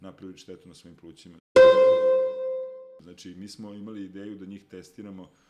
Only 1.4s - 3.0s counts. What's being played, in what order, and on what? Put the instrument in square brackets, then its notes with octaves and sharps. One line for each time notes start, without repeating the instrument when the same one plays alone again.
[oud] C5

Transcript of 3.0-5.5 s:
Znači, mi smo imali ideju da njih testiramo